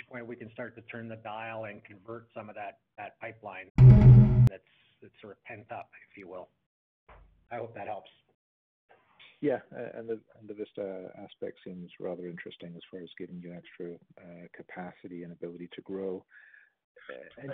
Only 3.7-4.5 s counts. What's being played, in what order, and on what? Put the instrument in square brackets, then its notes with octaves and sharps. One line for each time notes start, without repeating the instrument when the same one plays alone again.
[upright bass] B2
G#3
B2